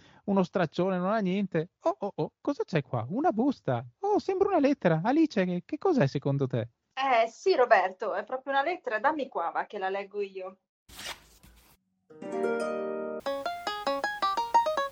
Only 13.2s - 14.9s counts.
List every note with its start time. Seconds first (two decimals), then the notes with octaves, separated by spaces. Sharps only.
13.26 C#4
13.46 F5
13.67 G#4
13.87 C#4
14.04 G#5
14.22 G4
14.37 A#4
14.54 A#5
14.66 D#5
14.77 C#5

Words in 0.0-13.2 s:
uno straccione, non ha niente. Oh, oh, oh, cosa c'è qua? Una busta. Oh, sembra una lettera. Alice, che, che cos'è secondo te? Eh sì, Roberto, è proprio una lettera. Dammi qua, va, che la leggo io.